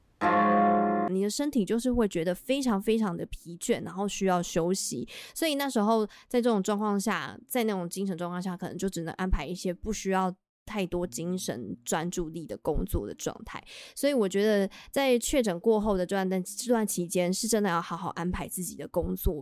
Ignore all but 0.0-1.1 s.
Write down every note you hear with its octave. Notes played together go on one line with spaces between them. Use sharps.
G#2 F3 F#3 F4